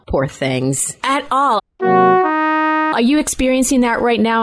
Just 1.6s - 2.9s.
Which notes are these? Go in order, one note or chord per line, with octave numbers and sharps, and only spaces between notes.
C3 F#3 A#3 F#4
D#4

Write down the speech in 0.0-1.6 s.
Poor things. At all.